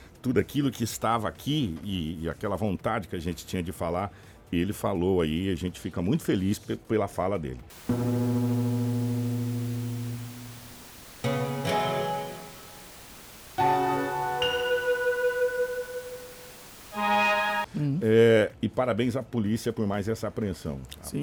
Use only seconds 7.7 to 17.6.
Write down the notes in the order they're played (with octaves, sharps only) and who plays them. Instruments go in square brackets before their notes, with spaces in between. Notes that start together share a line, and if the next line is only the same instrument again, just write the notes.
[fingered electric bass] A#2 B3
[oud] C#3 B3
E3 F#3 G#3
[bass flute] C#3 [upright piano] F#4 A5
[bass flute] B4
[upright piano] F7
[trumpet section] G#3 [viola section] D#5 G#5 A#5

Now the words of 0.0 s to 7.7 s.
Tudo aquilo que estava aqui e, e aquela vontade que a gente tinha de falar, ele falou aí, a gente fica muito feliz pe- pela fala dele.